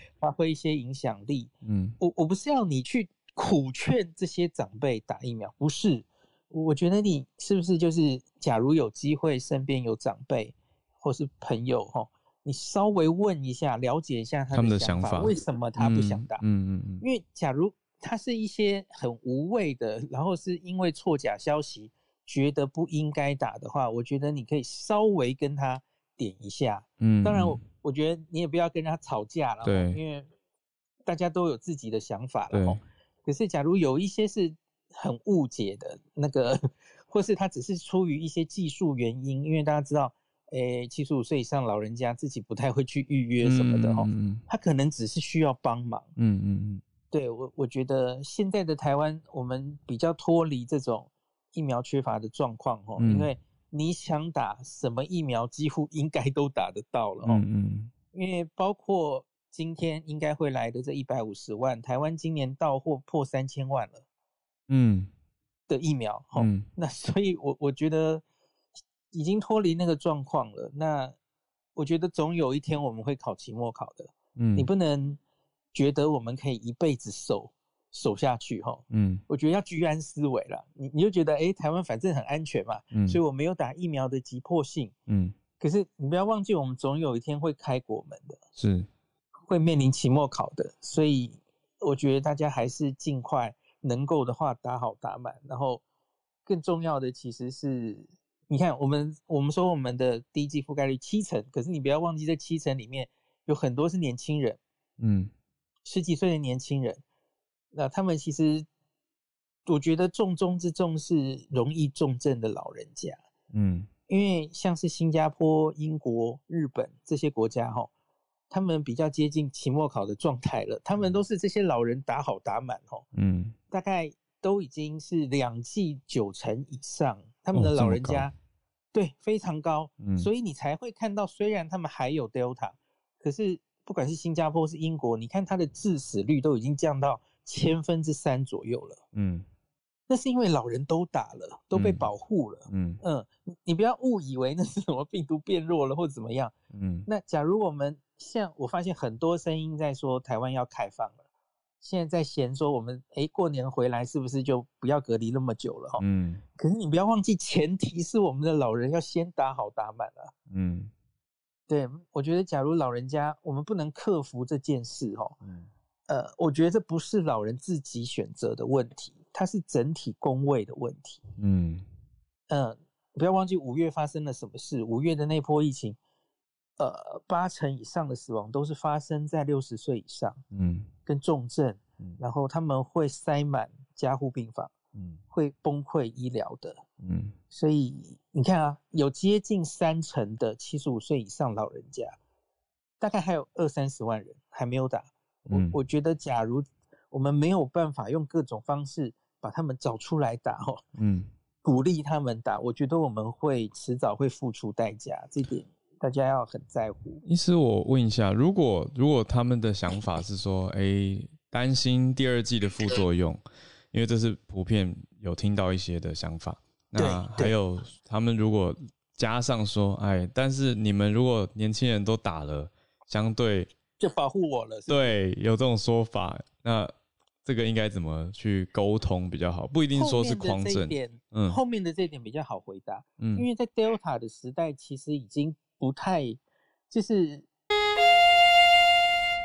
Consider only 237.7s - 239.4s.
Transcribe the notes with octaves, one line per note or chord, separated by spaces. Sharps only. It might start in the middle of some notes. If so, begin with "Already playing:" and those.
Already playing: G#4
F5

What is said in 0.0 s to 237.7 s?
发挥一些影响力，嗯，我我不是要你去苦劝这些长辈打疫苗，不是。我觉得你是不是就是，假如有机会身边有长辈或是朋友哈，你稍微问一下，了解一下他们的想法，为什么他不想打？嗯嗯嗯。因为假如他是一些很无谓的，然后是因为错假消息觉得不应该打的话，我觉得你可以稍微跟他点一下。嗯。当然，我我觉得你也不要跟他吵架了，对，因为大家都有自己的想法了。可是，假如有一些是。很误解的那个，或是他只是出于一些技术原因，因为大家知道，诶，七十五岁以上老人家自己不太会去预约什么的哈，他可能只是需要帮忙。嗯嗯嗯，对我我觉得现在的台湾，我们比较脱离这种疫苗缺乏的状况哈，因为你想打什么疫苗，几乎应该都打得到了。嗯嗯，因为包括今天应该会来的这一百五十万，台湾今年到货破三千万了。嗯，的疫苗，哈，那所以，我我觉得已经脱离那个状况了。那我觉得总有一天我们会考期末考的，嗯，你不能觉得我们可以一辈子守守下去，哈，嗯，我觉得要居安思危了。你你就觉得，哎，台湾反正很安全嘛，嗯，所以我没有打疫苗的急迫性，嗯，可是你不要忘记，我们总有一天会开国门的，是会面临期末考的，所以我觉得大家还是尽快。能够的话打好打满，然后更重要的其实是，你看我们我们说我们的第一季覆盖率七成，可是你不要忘记这七成里面有很多是年轻人，嗯，十几岁的年轻人，那他们其实我觉得重中之重是容易重症的老人家，嗯，因为像是新加坡、英国、日本这些国家哈。他们比较接近期末考的状态了，他们都是这些老人打好打满哦，嗯，大概都已经是两剂九成以上，他们的老人家 对非常高，嗯，所以你才会看到，虽然他们还有 Delta，可是不管是新加坡是英国，你看它的致死率都已经降到千分之三左右了，嗯，那是因为老人都打了，都被保护了。嗯。嗯，你不要误以为那是什么病毒变弱了或怎么样。嗯，那假如我们像我发现很多声音在说台湾要开放了，现在在嫌说我们哎过年回来是不是就不要隔离那么久了哈？嗯，可是你不要忘记，前提是我们的老人要先打好打满啊。嗯，对，我觉得假如老人家我们不能克服这件事哈，嗯，呃，我觉得这不是老人自己选择的问题。它是整体工位的问题。嗯嗯，不要忘记五月发生了什么事。五月的那波疫情，呃，八成以上的死亡都是发生在六十岁以上。嗯，跟重症，嗯然后他们会塞满加护病房，嗯，会崩溃医疗的。嗯，所以你看啊，有接近三成的七十五岁以上老人家，大概还有二三十万人还没有打。我我觉得，假如我们没有办法用各种方式。把他们找出来打哦，嗯，鼓励他们打，我觉得我们会迟早会付出代价，这点大家要很在乎。医师，我问一下，如果如果他们的想法是说，哎，担心第二季的副作用，因为这是普遍有听到一些的想法。那还有他们如果加上说，哎，但是你们如果年轻人都打了，相对就保护我了。对，有这种说法，那。这个应该怎么去沟通比较好？不一定说是狂症。嗯，后面的这点比较好回答。嗯，因为在 Delta 的时代，其实已经不太，就是